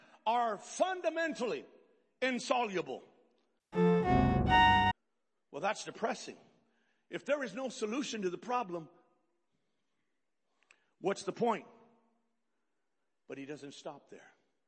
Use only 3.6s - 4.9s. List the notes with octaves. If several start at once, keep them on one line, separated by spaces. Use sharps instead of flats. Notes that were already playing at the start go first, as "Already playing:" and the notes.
F3 A4
F#1 C#2 C3 F#4
G2 F#5 A#5